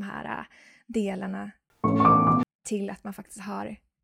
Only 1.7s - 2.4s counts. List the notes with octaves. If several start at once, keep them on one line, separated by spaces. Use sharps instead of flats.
A2 F3 A3 C#4 C#6
C#6
D6
B2 D6